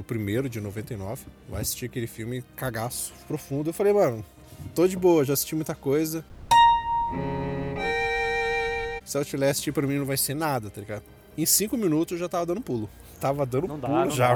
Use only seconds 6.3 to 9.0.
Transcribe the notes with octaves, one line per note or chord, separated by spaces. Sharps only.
A#5
F2 C#3
A#4 G5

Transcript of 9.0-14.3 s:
Se Outlast pra mim não vai ser nada, tá ligado? Em cinco minutos eu já tava dando pulo. Tava dando não pulo dá, já, dá.